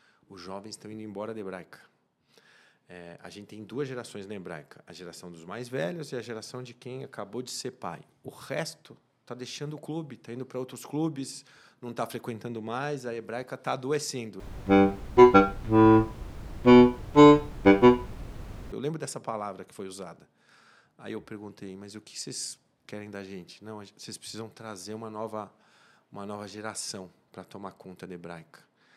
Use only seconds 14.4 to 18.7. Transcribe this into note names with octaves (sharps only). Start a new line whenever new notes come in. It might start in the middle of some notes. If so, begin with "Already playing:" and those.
G2
B2
G2
A2
B2
D3
G2
B2